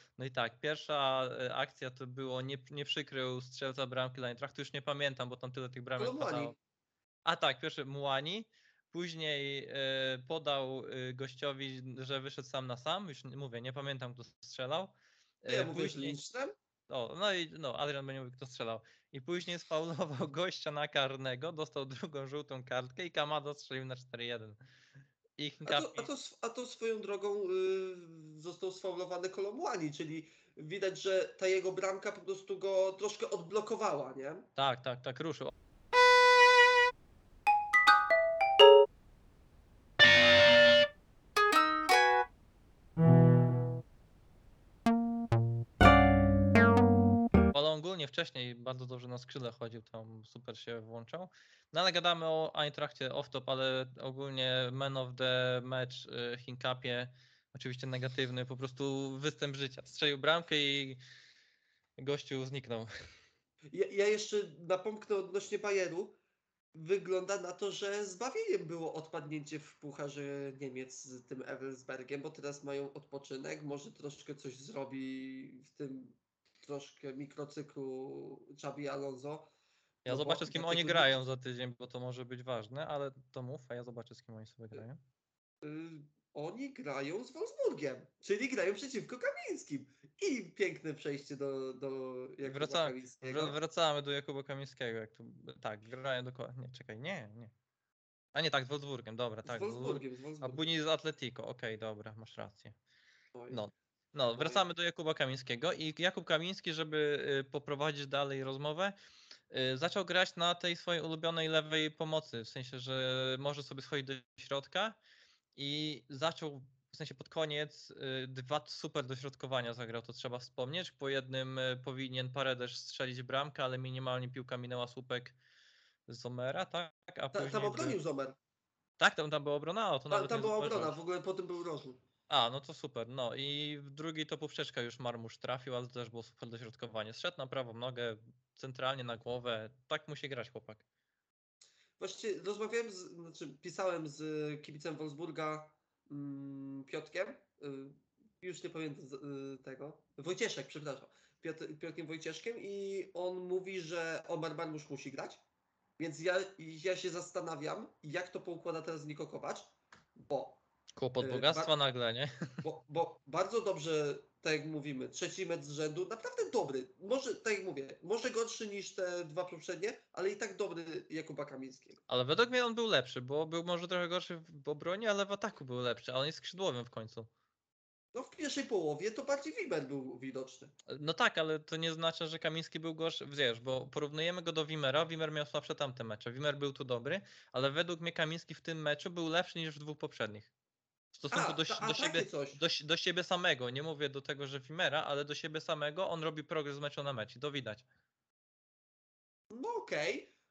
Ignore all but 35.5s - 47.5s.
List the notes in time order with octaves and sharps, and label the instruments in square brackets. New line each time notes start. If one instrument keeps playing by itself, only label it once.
[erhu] B4
[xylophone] G#5
D#6 B6
G#5 D6 D#6 F#6 G6
E5
G5
G#4 A4 C#5 A#5
[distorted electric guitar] D5 A#5
[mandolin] G#4
D#4 E6
F#4 B4 G#5
[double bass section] B2 E3
[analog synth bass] A#3
A#2
[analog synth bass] B1 [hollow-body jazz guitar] G2 C#4 [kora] D5 F5 F#5
[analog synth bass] A3 [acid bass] A#3
[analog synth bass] B3
[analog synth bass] E2 [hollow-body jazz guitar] G3 A#3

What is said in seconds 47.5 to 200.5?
Ale ogólnie wcześniej bardzo dobrze na skrzydle chodził, tam super się włączał. No ale gadamy o Eintrachcie off-top, ale ogólnie man of the match y, Hinkapie, oczywiście negatywny, po prostu występ życia. Strzelił bramkę i gościu zniknął. Ja, ja jeszcze napomknę odnośnie Bayeru. Wygląda na to, że zbawieniem było odpadnięcie w Pucharze Niemiec z tym Ewelsbergiem, bo teraz mają odpoczynek, może troszkę coś zrobi w tym troszkę mikrocyklu Xabi Alonso. Ja No zobaczę z kim oni grają za tydzień, bo to może być ważne, ale to mów, a ja zobaczę z kim oni sobie grają. Oni grają z Wolfsburgiem, czyli grają przeciwko Kamińskim. I piękne przejście do, do Jakuba Wraca, Kamińskiego. wr- wracamy do Jakuba Kamińskiego. Jak tu, tak, grają dokładnie. Nie, czekaj, nie, nie. A nie, tak, z Wolfsburgiem, dobra, tak. z z Wolfsburg- Wolfsburgiem, z A Wolfsburgiem. później z Atletico, okej, dobra, masz rację. Oj. No, no, wracamy do Jakuba Kamińskiego i Jakub Kamiński, żeby y, poprowadzić dalej rozmowę, y, zaczął grać na tej swojej ulubionej lewej pomocy, w sensie, że może sobie schodzić do środka i zaczął w sensie pod koniec y, dwa super dośrodkowania zagrał, to trzeba wspomnieć. Po jednym y, powinien Paredes strzelić bramkę, ale minimalnie piłka minęła słupek Zomera, tak? A Ta, tam obronił Zomer. Tak, tam, tam była obrona, o, to Ta, nawet tam była obrona, w ogóle potem był rożu. A, no to super. No i w drugi to poprzeczka już Marmusz trafił, ale to też było super dośrodkowanie. Zszedł na prawą nogę, centralnie na głowę. Tak musi grać chłopak. Właściwie rozmawiałem, z, znaczy pisałem z kibicem Wolfsburga mm, Piotkiem, y, już nie pamiętam y, tego, Wojcieszek, przepraszam, Piotr, Piotrkiem Wojcieszkiem i on mówi, że Omar Marmusz musi grać, więc ja, ja się zastanawiam, jak to poukłada teraz Niko Kovac, bo Kłopot Yy, bogactwa ba- nagle, nie? Bo, bo bardzo dobrze, tak jak mówimy, trzeci mecz z rzędu, naprawdę dobry. Może, tak jak mówię, może gorszy niż te dwa poprzednie, ale i tak dobry Jakuba Kamińskiego. Ale według mnie on był lepszy, bo był może trochę gorszy w obronie, ale w ataku był lepszy, a on jest skrzydłowym w końcu. No w pierwszej połowie to bardziej Wiber był widoczny. No tak, ale to nie znaczy, że Kamiński był gorszy, wiesz, bo porównujemy go do Wimera, Wimer miał słabsze tamte mecze, Wimer był tu dobry, ale według mnie Kamiński w tym meczu był lepszy niż w dwóch poprzednich. W stosunku do, ta- do siebie, do, do siebie samego, nie mówię do tego, że Wimera, ale do siebie samego on robi progres z meczu na mecz i to widać. No okej.